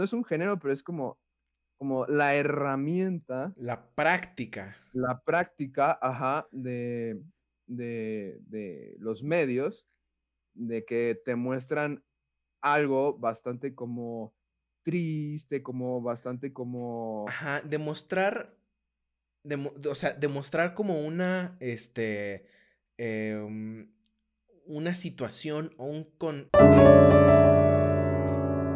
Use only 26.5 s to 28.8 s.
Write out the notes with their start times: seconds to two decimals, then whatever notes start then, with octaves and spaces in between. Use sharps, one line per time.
26.54 D5
26.59 F#2 D3 G#3 E5
26.78 C#5
26.85 D5
27.11 D5
27.28 E5
27.44 D5